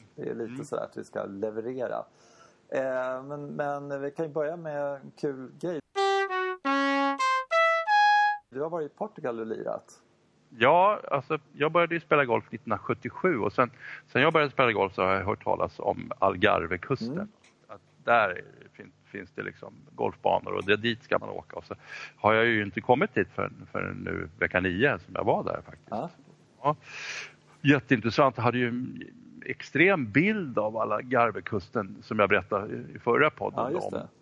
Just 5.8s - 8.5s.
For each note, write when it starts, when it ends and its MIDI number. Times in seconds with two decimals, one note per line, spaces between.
5.96 6.23 67
6.29 6.51 66
6.65 7.10 61
7.19 7.40 72
7.51 7.80 76
7.86 8.32 80